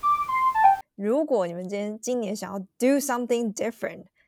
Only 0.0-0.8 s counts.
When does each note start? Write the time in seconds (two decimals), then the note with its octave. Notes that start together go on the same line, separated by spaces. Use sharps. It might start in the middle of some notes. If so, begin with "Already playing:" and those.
0.03 D6
0.28 C6
0.54 A5
0.64 G5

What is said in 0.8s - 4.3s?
如果你们今天今年想要 do something different，